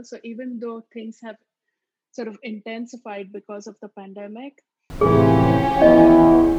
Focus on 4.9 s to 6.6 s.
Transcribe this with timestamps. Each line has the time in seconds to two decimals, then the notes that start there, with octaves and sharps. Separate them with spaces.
5.01 A2 C3 E3 F3 C#4 G4 G#4
5.82 E2 E4 D#5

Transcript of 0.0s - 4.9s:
So even though things have sort of intensified because of the pandemic,